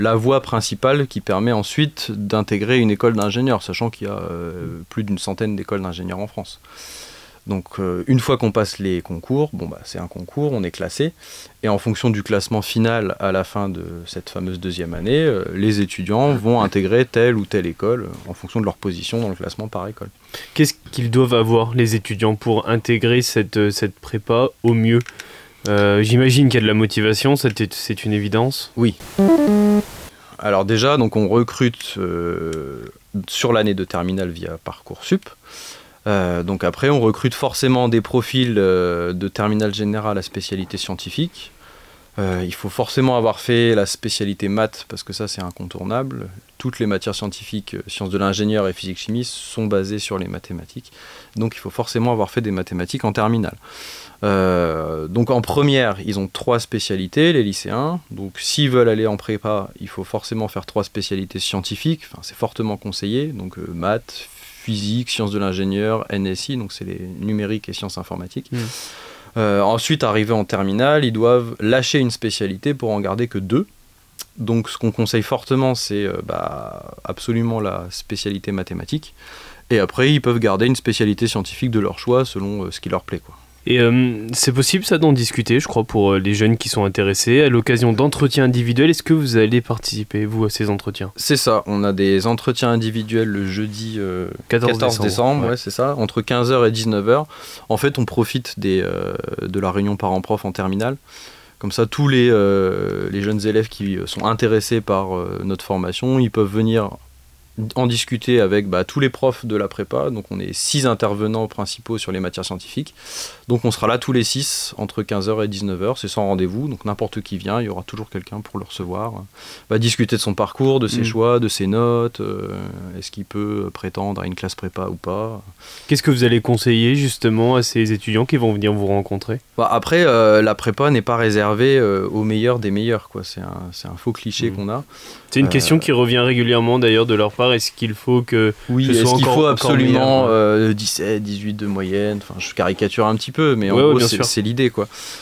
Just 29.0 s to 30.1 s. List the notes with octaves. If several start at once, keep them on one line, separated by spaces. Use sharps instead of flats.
G3
E4
D4
G#3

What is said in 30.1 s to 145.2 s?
Alors déjà, donc on recrute sur l'année de terminale via Parcoursup. Euh, donc après, on recrute forcément des profils euh, de terminale générale à spécialité scientifique. Euh, il faut forcément avoir fait la spécialité maths parce que ça c'est incontournable. Toutes les matières scientifiques, sciences de l'ingénieur et physique-chimie sont basées sur les mathématiques. Donc il faut forcément avoir fait des mathématiques en terminale. Donc en première, ils ont trois spécialités, les lycéens. Donc s'ils veulent aller en prépa, il faut forcément faire trois spécialités scientifiques. Enfin, c'est fortement conseillé. Donc euh, maths, physique, sciences de l'ingénieur, NSI, donc c'est les numériques et sciences informatiques. Mm. Euh, ensuite, arrivés en terminale, ils doivent lâcher une spécialité pour en garder que deux. Donc ce qu'on conseille fortement, c'est euh, bah, absolument la spécialité mathématique. Et après, ils peuvent garder une spécialité scientifique de leur choix selon euh, ce qui leur plaît. Quoi. Et euh, c'est possible ça d'en discuter, je crois, pour euh, les jeunes qui sont intéressés, à l'occasion d'entretiens individuels. Est-ce que vous allez participer, vous, à ces entretiens? C'est ça, on a des entretiens individuels le jeudi 14, 14, décembre, ouais. c'est ça, entre 15h et 19h. En fait, on profite des, de la réunion parents-prof en terminale. Comme ça, tous les, les, jeunes élèves qui sont intéressés par notre formation, ils peuvent venir en discuter avec bah, tous les profs de la prépa. Donc on est six intervenants principaux sur les matières scientifiques. Donc on sera là tous les six entre 15h et 19h. C'est sans rendez-vous. Donc n'importe qui vient, il y aura toujours quelqu'un pour le recevoir. Va discuter de son parcours, de ses mm. choix, de ses notes. Euh, est-ce qu'il peut prétendre à une classe prépa ou pas Qu'est-ce que vous allez conseiller justement à ces étudiants qui vont venir vous rencontrer? Bah, Après, euh, la prépa n'est pas réservée euh, aux meilleurs des meilleurs. C'est un, un, faux cliché mm. qu'on a. C'est une question qui revient régulièrement d'ailleurs de leur part est-ce qu'il faut que. Oui, est-ce qu'il faut absolument 17, euh, 18 de moyenne? Enfin, je caricature un petit peu, mais en gros, c'est l'idée, quoi.